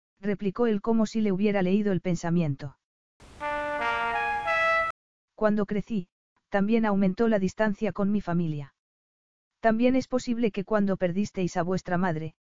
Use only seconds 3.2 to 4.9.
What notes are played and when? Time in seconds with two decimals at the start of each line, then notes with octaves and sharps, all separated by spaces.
3.42 D4
3.79 A#3
4.14 G#5
4.46 E5